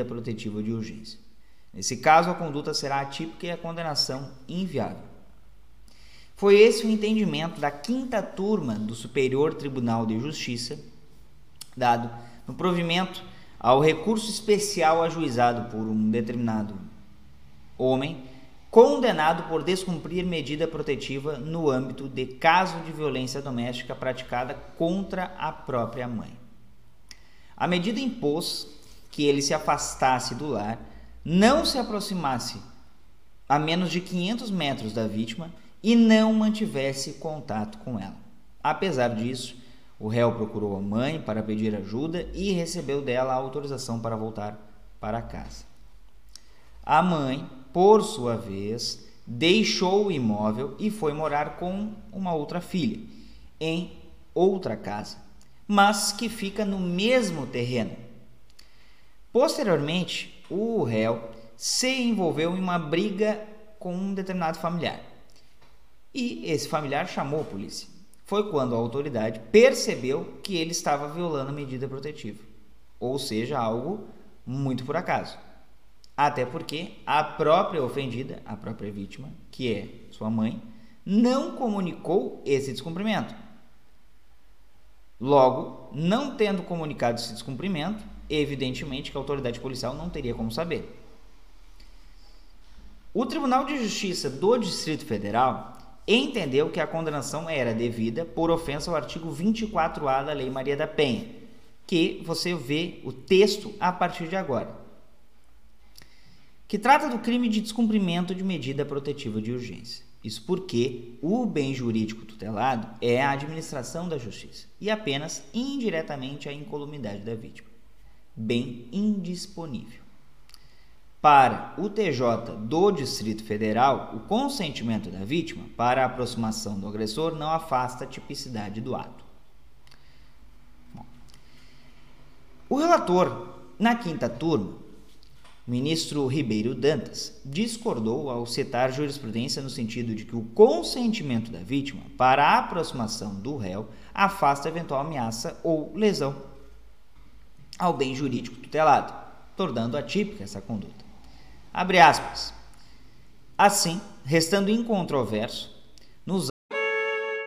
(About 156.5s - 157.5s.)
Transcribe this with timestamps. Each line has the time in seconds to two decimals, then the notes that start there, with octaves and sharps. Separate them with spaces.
156.72 A4 C#5